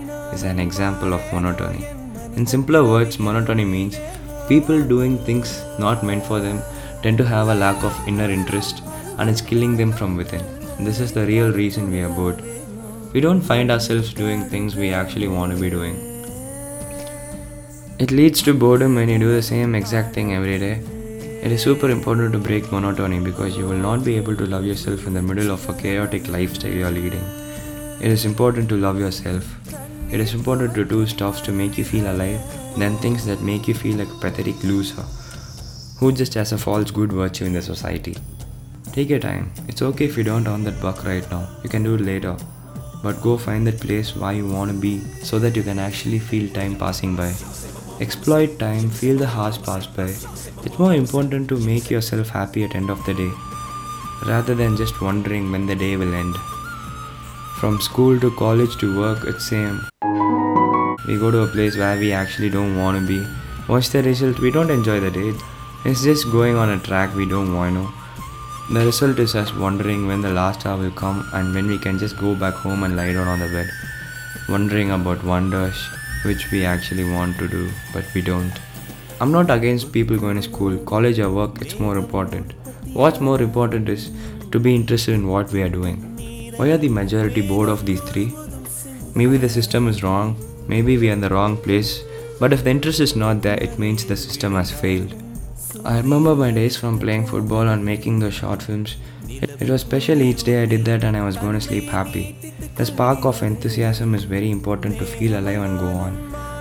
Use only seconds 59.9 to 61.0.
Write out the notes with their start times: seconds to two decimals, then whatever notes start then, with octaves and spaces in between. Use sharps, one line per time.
60.02 G#2 G#5
60.20 B5
60.29 B3
60.38 A#5
60.55 F#3 B5
60.73 C#6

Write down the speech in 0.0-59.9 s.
is an example of monotony. In simpler words, monotony means people doing things not meant for them tend to have a lack of inner interest and it's killing them from within. This is the real reason we are bored. We don't find ourselves doing things we actually want to be doing. It leads to boredom when you do the same exact thing every day. It is super important to break monotony because you will not be able to love yourself in the middle of a chaotic lifestyle you are leading. It is important to love yourself. It is important to do stuff to make you feel alive than things that make you feel like a pathetic loser who just has a false good virtue in the society. Take your time. It's okay if you don't earn that buck right now. You can do it later. But go find that place where you want to be so that you can actually feel time passing by. Exploit time, feel the hours pass by. It's more important to make yourself happy at end of the day rather than just wondering when the day will end. From school to college to work, it's same.